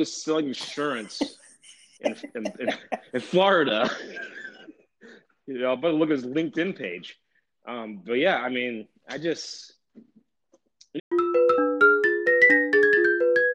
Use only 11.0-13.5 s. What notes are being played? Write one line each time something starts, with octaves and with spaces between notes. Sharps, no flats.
F4
E6
B4
E6
D4
G#4 F6
F4 A6
B4 A#6
B6
D4 A#6
G#4 A6
G#6
A6
F4
G6
B4
G#6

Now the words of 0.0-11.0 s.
he was selling insurance in, in, in, in Florida. you know, but look at his LinkedIn page. Um, but yeah, I mean, I just, you